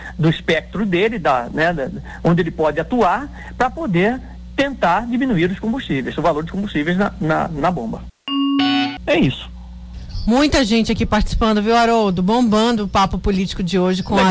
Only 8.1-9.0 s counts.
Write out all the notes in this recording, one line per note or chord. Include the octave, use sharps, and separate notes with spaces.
C#4
B2 F#5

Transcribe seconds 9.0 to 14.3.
É isso. Muita gente aqui participando, viu, Haroldo? Bombando o papo político de hoje com Legal.